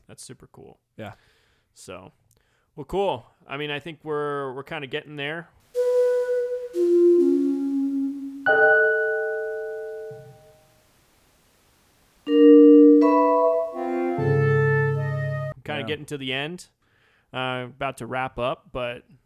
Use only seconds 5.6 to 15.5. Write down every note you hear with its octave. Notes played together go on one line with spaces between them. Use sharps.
B4
F4
C#4
A4 D#5 G5 F#6
D4 A#4
B4 E5 B5 C#6
C4 F4
G#2 C#3 A4 A5
D#5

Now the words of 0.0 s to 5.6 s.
that's super cool. Yeah. So, well, cool. I mean, I think we're we're kind of getting there.